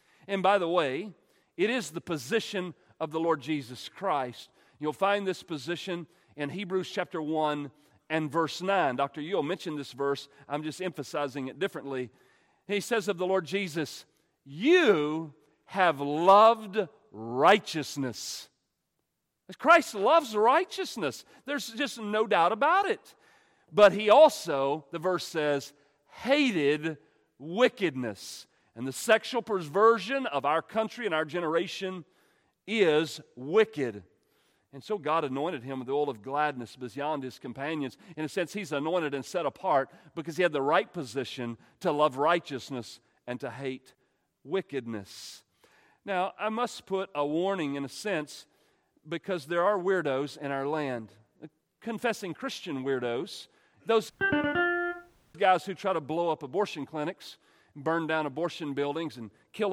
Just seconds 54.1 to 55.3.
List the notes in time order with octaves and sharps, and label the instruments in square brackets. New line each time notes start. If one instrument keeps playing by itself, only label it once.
[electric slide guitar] G4
D4
D4
F4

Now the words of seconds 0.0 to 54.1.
And by the way, it is the position of the Lord Jesus Christ. You'll find this position in Hebrews chapter 1 and verse 9. Dr. Yule mentioned this verse. I'm just emphasizing it differently. He says of the Lord Jesus, You have loved righteousness Christ loves righteousness. There's just no doubt about it. But he also, the verse says, hated wickedness. And the sexual perversion of our country and our generation is wicked. And so God anointed him with the oil of gladness beyond his companions. In a sense, he's anointed and set apart because he had the right position to love righteousness and to hate wickedness. Now, I must put a warning in a sense because there are weirdos in our land, confessing Christian weirdos, those